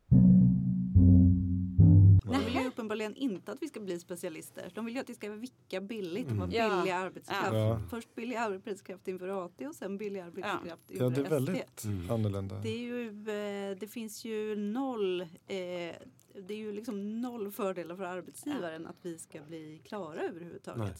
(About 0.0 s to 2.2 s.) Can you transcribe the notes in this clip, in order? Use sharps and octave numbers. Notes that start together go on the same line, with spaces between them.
C3 F#3 B3
F#2 F#3 C4
G2 E3 B3 D4